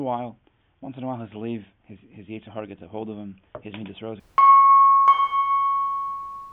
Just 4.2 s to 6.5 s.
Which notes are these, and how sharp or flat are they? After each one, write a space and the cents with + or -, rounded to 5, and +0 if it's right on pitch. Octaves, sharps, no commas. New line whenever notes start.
C#6 -15
C#6 -5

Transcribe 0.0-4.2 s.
a while. Once in a while, his leave, his his hara gets a hold of him. His midas rose